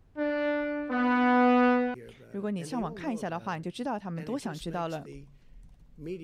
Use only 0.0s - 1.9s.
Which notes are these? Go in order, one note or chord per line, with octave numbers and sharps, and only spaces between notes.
D4
B3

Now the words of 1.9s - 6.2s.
如果你上网看一下的话，你就知道他们多想知道了。